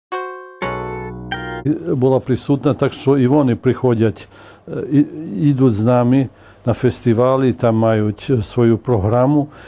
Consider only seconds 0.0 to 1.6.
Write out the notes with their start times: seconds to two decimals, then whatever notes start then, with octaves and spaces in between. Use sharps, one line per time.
0.12 F#4 C5
0.62 B1 F#3 G#3 C#4 A4 B4
1.32 F4 A#4 G5